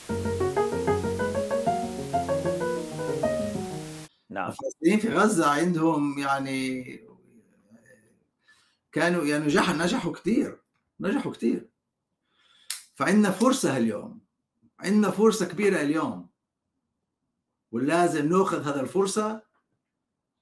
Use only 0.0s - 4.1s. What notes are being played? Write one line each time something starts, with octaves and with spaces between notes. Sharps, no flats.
F#1 A#4
F#1 A#4
C#3 F#4
A#3 G#4
F2 A#4
F#2 G#4
F#1 A#4
G#3 B4
G#3 C#5
A#3 C#5
F#3 F5
D#2
C#3
F2 F5
D#3 C#5
F3 C#5
A#3 B4
D#4
D#3
B4
C#3 A#4
D#2 D#5
G#2
F#3
D#3